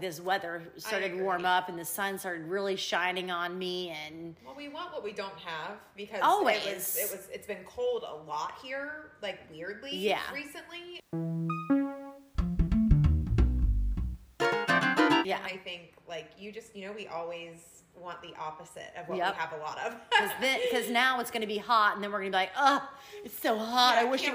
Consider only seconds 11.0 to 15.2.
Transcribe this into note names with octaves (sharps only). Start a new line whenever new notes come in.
E3
D#6
C#4
F3
E3
A3
D3
D#2
A1
B1
G1
B1
F4 A#4 C5 C#5
G#3 A#4
A2 F3 A3 C4 D5
F#3 C4 D4
D4 D#4 F4 A#4 B4
B3 E4 G4 A#5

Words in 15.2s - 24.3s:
Yeah. And I think like you just you know, we always want the opposite of what yep. we have a lot of. Because now it's going to be hot, and then we're going to be like, oh, it's so hot. Yeah, I wish it